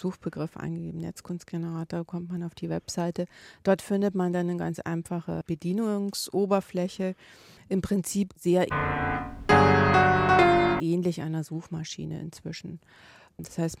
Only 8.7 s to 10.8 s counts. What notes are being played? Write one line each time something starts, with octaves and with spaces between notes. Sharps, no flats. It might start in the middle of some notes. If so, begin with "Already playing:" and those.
Already playing: F#1 F2 D3
G1 G2 D3 F#3 G#4
F#4
F#4
F4